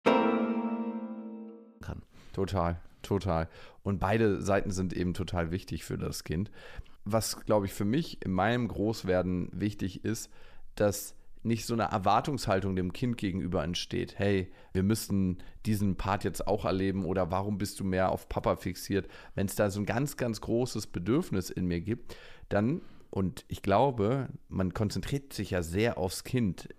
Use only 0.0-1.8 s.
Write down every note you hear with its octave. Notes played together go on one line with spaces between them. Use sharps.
A3 A#3 C4 E4 A#4 D5